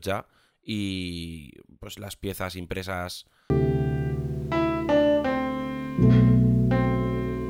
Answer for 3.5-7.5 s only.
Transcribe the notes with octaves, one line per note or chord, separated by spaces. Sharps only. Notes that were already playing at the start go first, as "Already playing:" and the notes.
Already playing: D2 C3 E3 A3 G4
E4
D4
C4
B1 B2 A3
C4